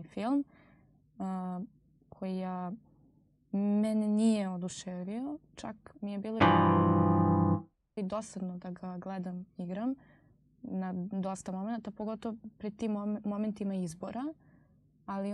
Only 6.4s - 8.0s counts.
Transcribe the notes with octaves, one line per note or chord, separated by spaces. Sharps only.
G2 B2 E3 F3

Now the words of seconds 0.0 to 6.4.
film uh, koji ja mene nije oduševio. Čak mi je bilo